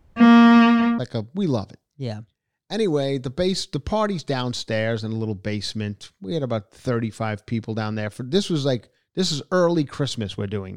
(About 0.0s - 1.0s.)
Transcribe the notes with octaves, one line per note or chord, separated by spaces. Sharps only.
A#3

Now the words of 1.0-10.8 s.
like a we love it. Yeah. Anyway, the base the party's downstairs in a little basement. We had about 35 people down there for this was like this is early Christmas we're doing